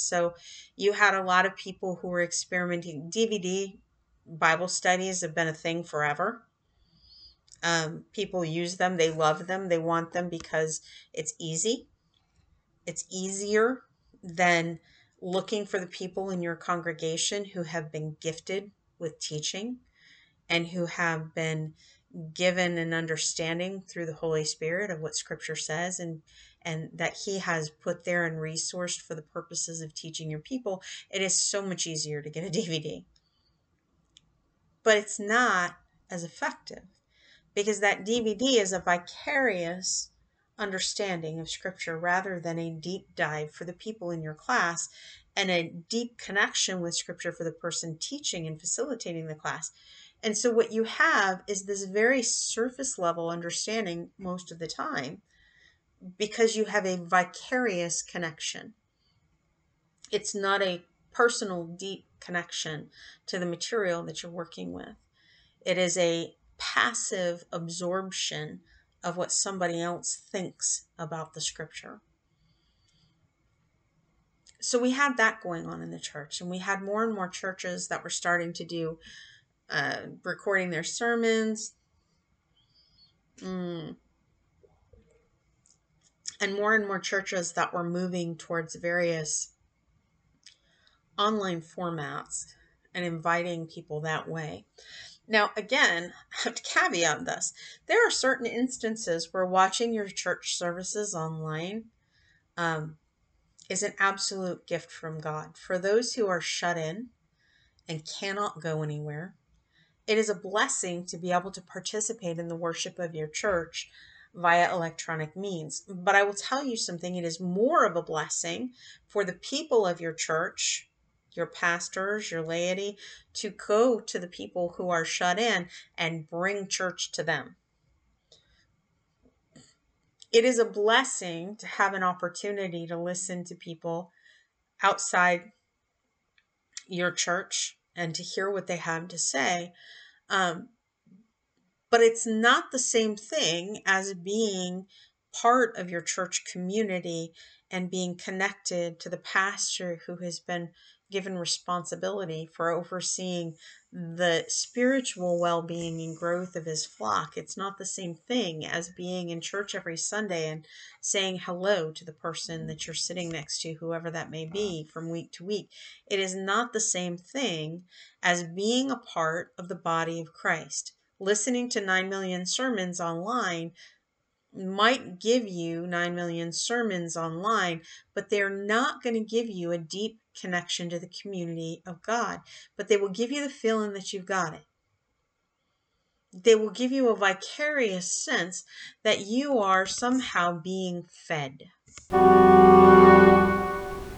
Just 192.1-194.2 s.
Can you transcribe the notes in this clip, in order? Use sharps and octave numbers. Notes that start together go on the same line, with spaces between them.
F2 G3 F#4